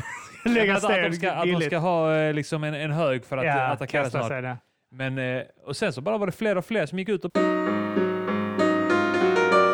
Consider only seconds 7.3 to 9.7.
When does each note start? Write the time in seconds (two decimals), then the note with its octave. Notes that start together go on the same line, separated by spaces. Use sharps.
7.35 F#3 D#4
7.66 G#2
7.96 F#3
8.27 G#2
8.58 F#3 D#4
8.90 G#2 F4
9.14 F4
9.20 F#3 F#4
9.36 A#4
9.51 F#3 D5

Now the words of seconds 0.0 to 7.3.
lägga Att, att, sten de ska, att de ska ha eh, liksom en, en hög för att ja, ja, attackera snart. Men, eh, och sen så bara var det fler och fler som gick ut och